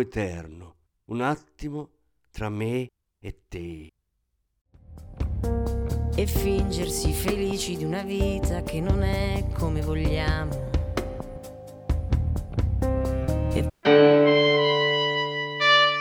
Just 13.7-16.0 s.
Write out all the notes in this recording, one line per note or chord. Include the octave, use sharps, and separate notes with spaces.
D3 E4 F#5 G5
C6
B5
D5